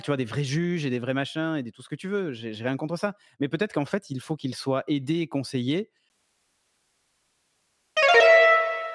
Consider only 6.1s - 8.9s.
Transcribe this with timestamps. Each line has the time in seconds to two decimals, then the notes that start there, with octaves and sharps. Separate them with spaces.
7.97 D#5
8.02 C#5
8.08 F5
8.14 A#4
8.20 E5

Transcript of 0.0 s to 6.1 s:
Tu vois, des vrais juges et des vrais machins et des, tout ce que tu veux. J'ai, rien contre ça. Mais peut-être qu'en fait, il faut qu'ils soient aidés et conseillés.